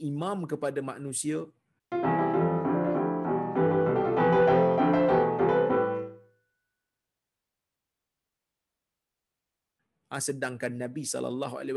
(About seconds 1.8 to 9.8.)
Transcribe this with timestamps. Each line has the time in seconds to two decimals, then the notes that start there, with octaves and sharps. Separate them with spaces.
1.92 F4
2.03 E2 C3 G3 E4
2.18 E4 G4
2.33 F2 E3 G3 F4 A4
2.64 D2 D3 F3 E4 G4
2.74 D4 F4
2.84 D4 F4
2.94 D2 D3 F3 A3 E4 G4
3.25 E2 B2 G3
3.55 G2 E3 A3 G4 B4
3.71 G4 B4
3.86 C2 B2 G3 A4
3.96 G4
4.05 F4 A4
4.17 E2 C3 F3 G4 B4
4.32 G4 B4
4.47 F2 C3 F3 A3 E5 G5
4.78 D2 D3 F3 E5 G5
4.93 C5 E5
5.08 E2 B2 A3 G4 B4
5.39 E2 C3 G3 F4 A4
5.49 B4
5.54 A4 C5
5.70 A2 G3 G4 B4